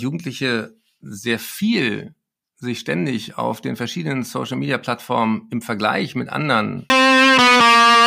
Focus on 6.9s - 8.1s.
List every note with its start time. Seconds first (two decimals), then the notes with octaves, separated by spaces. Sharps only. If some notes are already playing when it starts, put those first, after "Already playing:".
Already playing: C4
7.39 B3
7.61 A#3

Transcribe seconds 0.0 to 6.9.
Jugendliche sehr viel sich ständig auf den verschiedenen Social-Media-Plattformen im Vergleich mit anderen